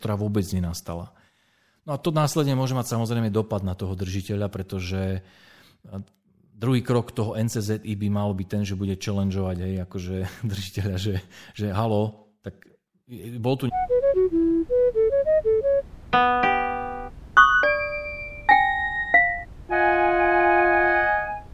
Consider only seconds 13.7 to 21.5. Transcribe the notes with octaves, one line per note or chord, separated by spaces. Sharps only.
F#5
B4
C#5
F#4
E4
B4
A4
C#5
D#5
A4
C#5
B3
G4
C#6 D#6 F#6
D5 D7
G5 G#5 A#6
F5
F4 D#5 F#5 G#5